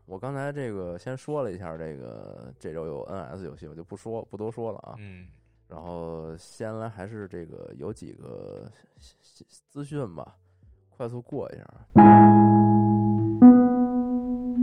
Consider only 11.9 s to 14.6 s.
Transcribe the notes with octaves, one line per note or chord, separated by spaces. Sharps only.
A2 G#3 E4 G#5
B3